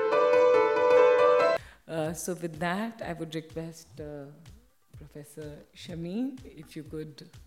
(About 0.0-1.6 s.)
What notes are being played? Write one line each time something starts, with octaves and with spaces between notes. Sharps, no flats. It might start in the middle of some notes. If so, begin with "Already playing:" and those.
Already playing: A4 B4 C5
B4 D5
B4
A4
B4
B4
A4 C5
B4 D5
C5 E5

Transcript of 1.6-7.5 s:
Uh, so, with that, I would request uh, Professor Shameen if you could,